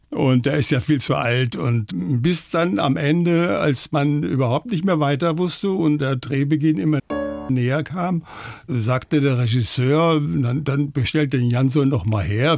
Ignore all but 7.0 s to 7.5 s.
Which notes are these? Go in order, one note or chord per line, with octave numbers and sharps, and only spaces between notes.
D2 D3 C#5